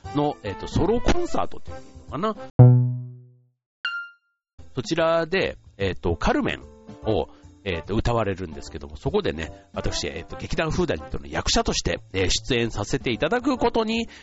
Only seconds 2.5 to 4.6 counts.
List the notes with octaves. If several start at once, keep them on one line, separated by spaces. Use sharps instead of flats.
B2
F6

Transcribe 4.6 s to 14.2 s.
そちらで、えっ、と、カルメンを、えっ、ー、と、歌われるんですけども、そこでね、私、えっ、ー、と、劇団フーダニットの役者として、えー、出演させていただくことに